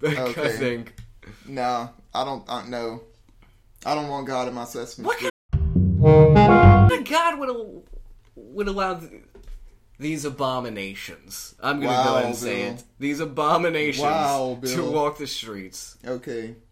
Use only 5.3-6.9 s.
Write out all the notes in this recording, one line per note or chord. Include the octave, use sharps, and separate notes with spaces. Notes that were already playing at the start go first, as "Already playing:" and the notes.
D1 D#2
F#2
B2 D3 D#3
C2 G#3
B3 F4 F#5 C#6 F6
G#1 G2 C4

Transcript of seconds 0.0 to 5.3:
I think. No, I don't. I, no, I don't want God in my Sesame What Street.